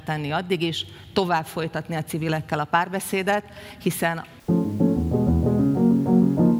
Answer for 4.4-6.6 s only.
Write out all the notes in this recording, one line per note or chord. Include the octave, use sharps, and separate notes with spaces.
F3 A3 C#4
G#2
F3 A3 C#4
E2
B2 G#3
E2
B2 G#3
C#3
F#3 A#3
C#3
F#3 A#3
C#3
F3 A#3 D#4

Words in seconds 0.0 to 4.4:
tenni addig is, tovább folytatni a civilekkel a párbeszédet, hiszen